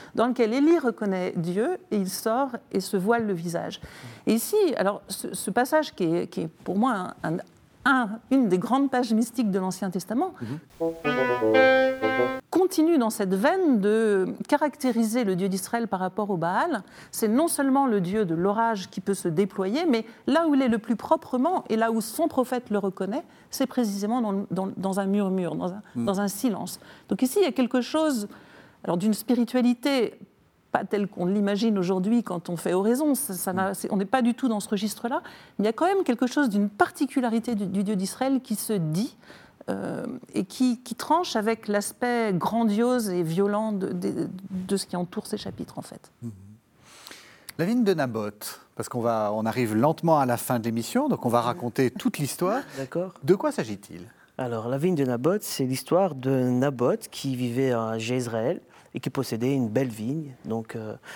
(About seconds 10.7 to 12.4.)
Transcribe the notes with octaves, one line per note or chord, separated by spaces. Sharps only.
E3
D3 B3
C3
B2
A2
C4
A2 C4
B2